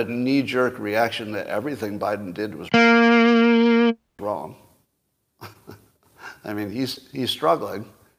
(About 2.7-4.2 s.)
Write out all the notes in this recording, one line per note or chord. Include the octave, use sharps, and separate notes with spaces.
A#3